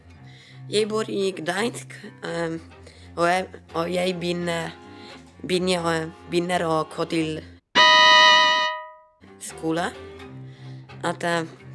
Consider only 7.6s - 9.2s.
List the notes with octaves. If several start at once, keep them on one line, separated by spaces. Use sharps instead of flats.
D#5 B5